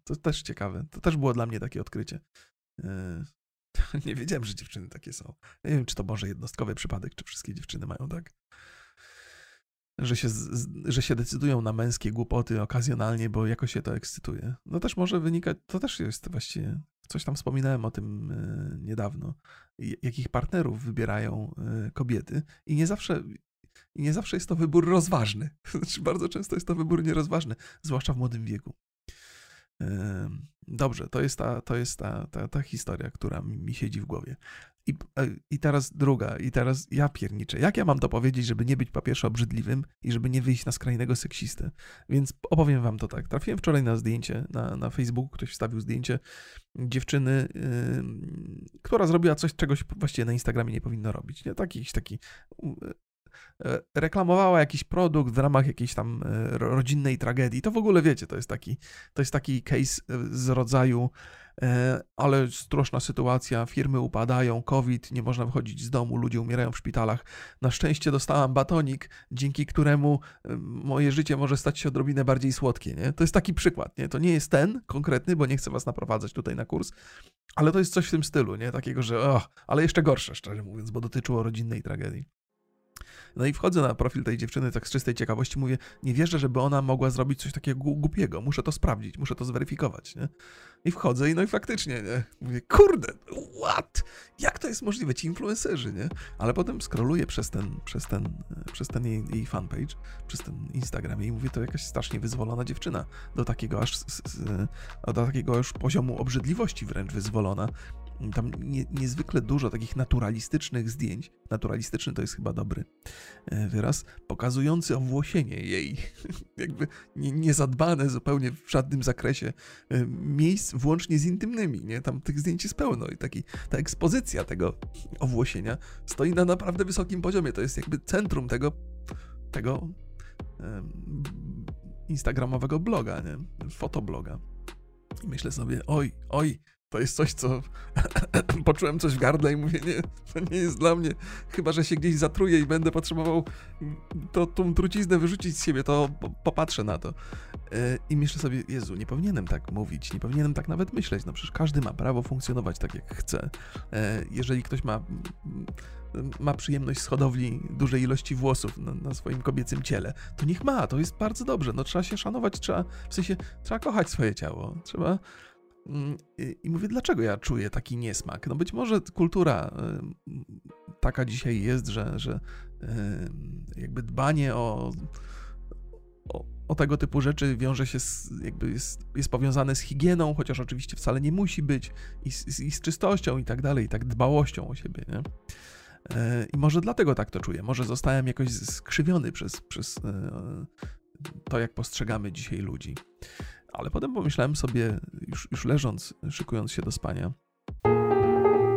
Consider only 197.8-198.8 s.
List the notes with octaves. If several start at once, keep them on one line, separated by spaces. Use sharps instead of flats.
A#2 G#4
G4
A#2
G4
G#4
G4